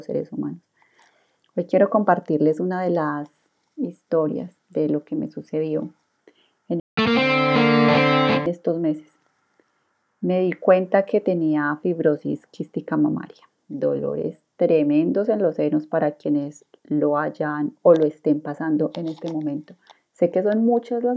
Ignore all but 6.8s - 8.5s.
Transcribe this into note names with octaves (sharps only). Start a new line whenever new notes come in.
A3
A#3
D3 C4
A#3
D4
C4
A3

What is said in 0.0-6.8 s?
seres humanos. Hoy quiero compartirles una de las historias de lo que me sucedió en